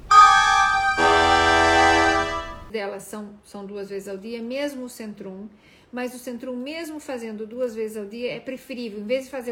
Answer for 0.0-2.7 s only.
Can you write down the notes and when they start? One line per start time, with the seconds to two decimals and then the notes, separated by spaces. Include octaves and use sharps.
0.11 A4 G5 G#5 D6 D#6
0.98 E2 E4 D5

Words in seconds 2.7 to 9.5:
delas são, são duas vezes ao dia, mesmo o Centrum. Mas o Centrum, mesmo fazendo duas vezes ao dia, é preferível. Em vez de fazer